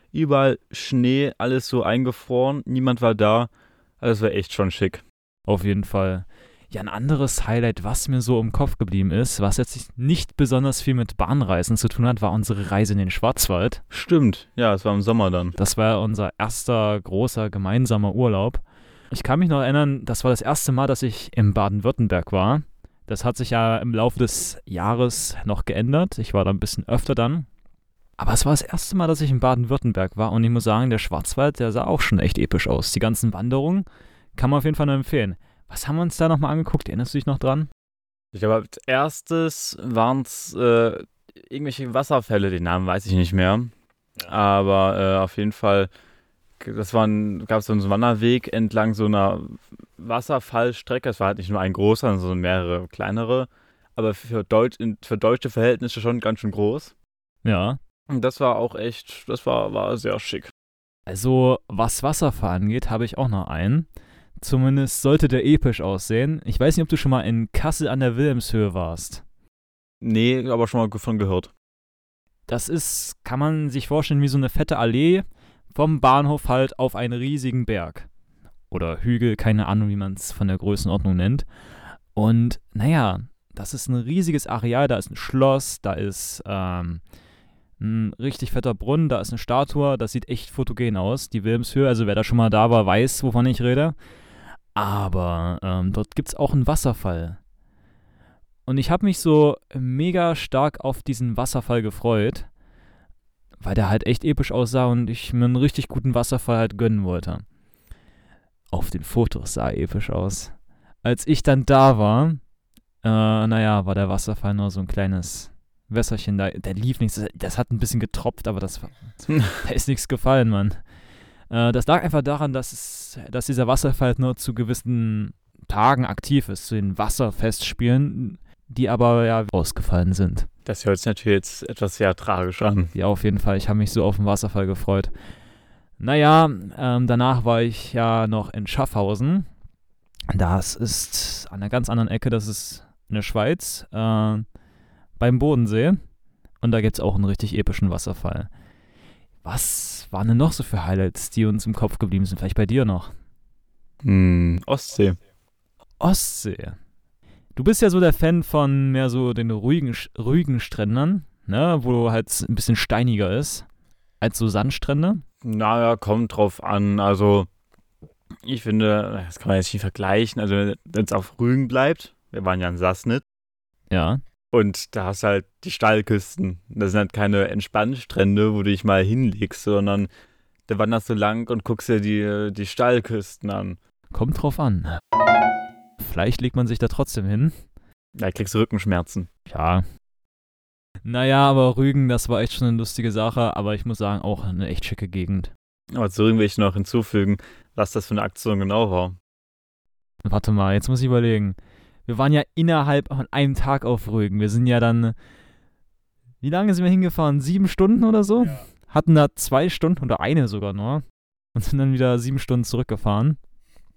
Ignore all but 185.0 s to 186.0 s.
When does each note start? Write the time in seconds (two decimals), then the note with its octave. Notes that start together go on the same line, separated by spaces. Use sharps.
185.13 B5
185.20 D#5
185.27 F5
185.34 G#5
185.42 F#5